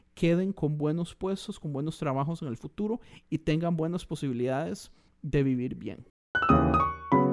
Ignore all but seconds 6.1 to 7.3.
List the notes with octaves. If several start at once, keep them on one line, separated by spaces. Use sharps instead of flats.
F#6
E6
D#2 C#3 E3 D#6
D#6
C#6
C#3 F#3 B3 B5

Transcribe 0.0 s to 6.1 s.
queden con buenos puestos, con buenos trabajos en el futuro y tengan buenas posibilidades de vivir bien.